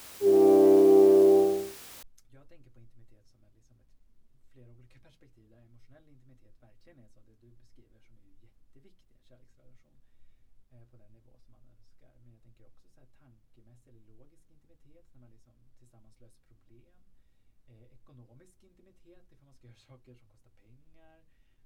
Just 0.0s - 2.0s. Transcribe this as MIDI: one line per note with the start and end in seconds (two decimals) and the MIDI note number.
0.24 1.71 43
0.24 1.71 62
0.24 1.71 64
0.24 1.71 67